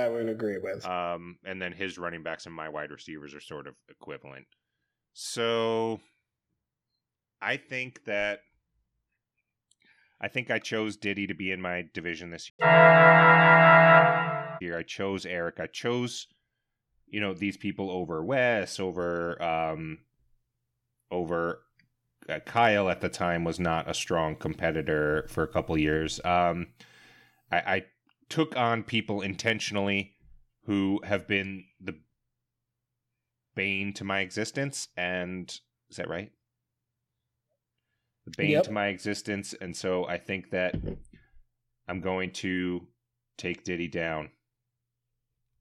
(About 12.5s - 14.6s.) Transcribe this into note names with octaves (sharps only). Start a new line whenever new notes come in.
D3 E3 E5 F5 A#5